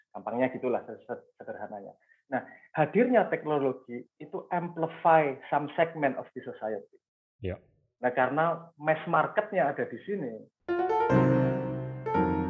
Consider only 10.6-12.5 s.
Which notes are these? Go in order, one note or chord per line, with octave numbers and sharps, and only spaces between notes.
F4
F#4
A4
A#4
C2 C3 D#3 F#3 C5
A4
F2 D#3 F#3 A#4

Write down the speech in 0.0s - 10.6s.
Gampangnya gitulah sed- sederhananya. Nah, hadirnya teknologi itu amplify some segment of the society. Ya. Nah, karena mass marketnya ada di sini